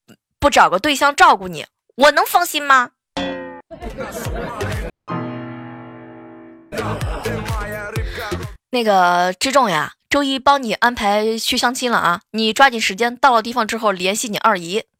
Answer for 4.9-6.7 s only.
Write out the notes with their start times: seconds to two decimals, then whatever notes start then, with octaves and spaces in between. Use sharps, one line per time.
5.08 A1 B2 E3 C6 D#6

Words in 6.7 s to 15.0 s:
那个之重呀，周一帮你安排去相亲了啊！你抓紧时间，到了地方之后联系你二姨。